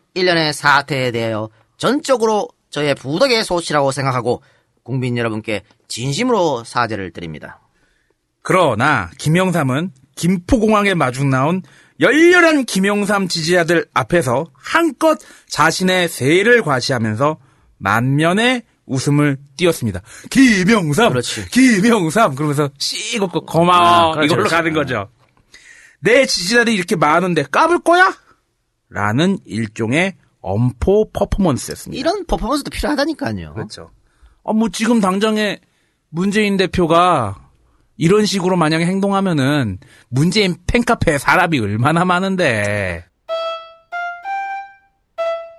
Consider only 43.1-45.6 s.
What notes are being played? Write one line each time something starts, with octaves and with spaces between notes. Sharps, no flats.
E5
F5
G5
E5